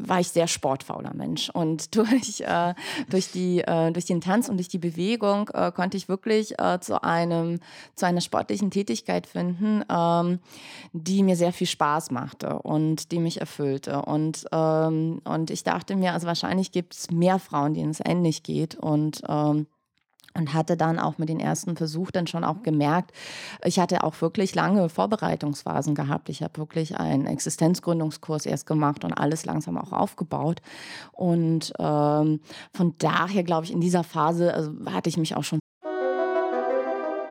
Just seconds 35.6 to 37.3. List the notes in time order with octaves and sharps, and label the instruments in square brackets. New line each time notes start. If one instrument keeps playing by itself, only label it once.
[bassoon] D#4 [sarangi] F#4
[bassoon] C4
E4
E4
[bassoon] B3 [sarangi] G4
[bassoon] C4
E4
D#4